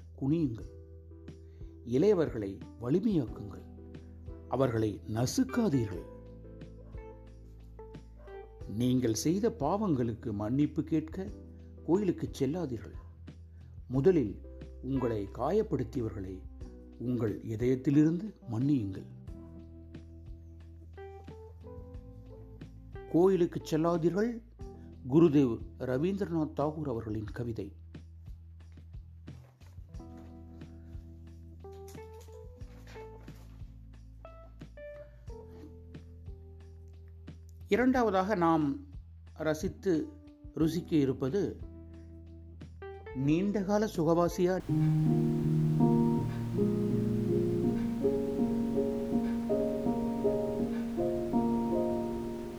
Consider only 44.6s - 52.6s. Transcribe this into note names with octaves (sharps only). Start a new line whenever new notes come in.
D#3
A#3 F4
D#3
A#3 F4
A#2
F3 G#3
A#2
F3 G#3
A#3
C#4 G#4
A#3
C#4 G#4
A#3
C#4 G#4 D#5
A#3
C#4 G#4 D#5
A#3
F4 C5 D#5
A#3
F4 C5 D#5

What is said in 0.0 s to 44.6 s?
குனியுங்கள். இளையவர்களை வலிமையாக்குங்கள். அவர்களை நசுக்காதீர்கள். நீங்கள் செய்த பாவங்களுக்கு மன்னிப்பு கேட்க கோயிலுக்கு செல்லாதீர்கள். முதலில் உங்களை காயப்படுத்தியவர்களை உங்கள் இதயத்திலிருந்து மன்னியுங்கள். கோயிலுக்கு செல்லாதீர்கள். குருதேவ் ரவீந்திரநாத் தாகூர் அவர்களின் கவிதை. இரண்டாவதாக நாம் ரசித்து ருசிக்க இருப்பது நீண்டகால சுகவாசியா